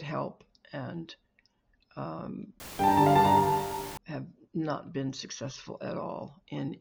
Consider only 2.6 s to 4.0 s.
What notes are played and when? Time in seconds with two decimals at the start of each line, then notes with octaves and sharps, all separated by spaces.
2.79 G2 G5 A5
2.88 A#5
2.97 D3 A5
3.01 G3
3.06 F5
3.15 G2 A5
3.25 A#5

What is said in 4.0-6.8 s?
have not been successful at all in